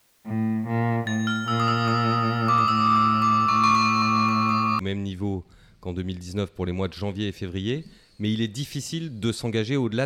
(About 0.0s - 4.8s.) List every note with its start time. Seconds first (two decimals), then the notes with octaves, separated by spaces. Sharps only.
0.27 A2
0.67 A#2
1.07 A2 A6
1.27 F6
1.48 A#2 E6
1.60 D#6
1.68 E6
1.88 D#6
2.48 D6
2.58 D#6
2.68 A2 E6
2.96 D#6
3.22 D6
3.48 A2 C#6
3.64 C#6
3.75 D6
4.02 C#6
4.29 D6
4.49 D#6